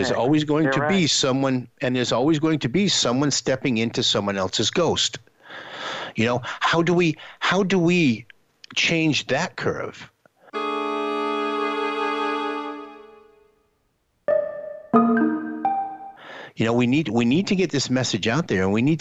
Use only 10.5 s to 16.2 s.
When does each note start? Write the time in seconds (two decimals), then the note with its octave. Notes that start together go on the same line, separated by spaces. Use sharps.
10.54 A3 D4 G#4
14.28 D5 D#5
14.94 A#3 A4 F5 D#6
15.17 D#4 G6
15.65 G5